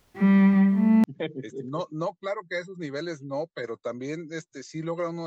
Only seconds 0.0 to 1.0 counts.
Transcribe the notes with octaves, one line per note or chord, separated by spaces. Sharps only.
G3
A3